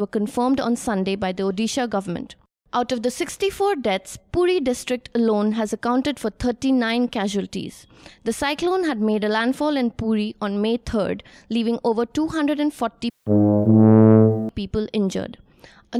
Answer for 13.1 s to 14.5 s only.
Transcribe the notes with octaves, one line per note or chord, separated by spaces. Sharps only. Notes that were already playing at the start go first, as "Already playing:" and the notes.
G#2
A2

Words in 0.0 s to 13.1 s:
were confirmed on Sunday by the Odisha government. Out of the 64 deaths, Puri district alone has accounted for 39 casualties. The cyclone had made a landfall in Puri on May 3rd, leaving over 240